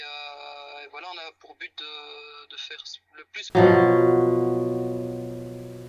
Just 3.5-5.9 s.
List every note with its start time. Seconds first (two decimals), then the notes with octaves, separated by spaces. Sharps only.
3.55 B2 F3 F#3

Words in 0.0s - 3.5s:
et voilà on a pour but de, de faire le plus